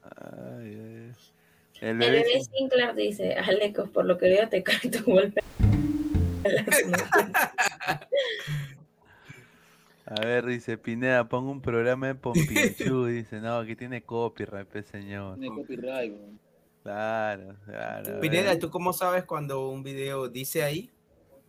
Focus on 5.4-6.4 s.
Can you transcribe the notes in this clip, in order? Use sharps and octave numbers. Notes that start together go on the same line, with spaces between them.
A#1 G#2
D4 D#4
F2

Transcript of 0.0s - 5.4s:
Ay, ay. El El bebé bebé Sinclair dice, Alecos, por lo que veo te cae tu golpe